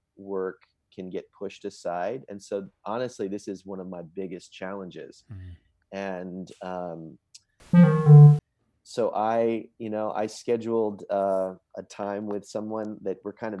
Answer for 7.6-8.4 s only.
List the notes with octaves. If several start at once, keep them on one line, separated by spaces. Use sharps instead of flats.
F3
D#3
D3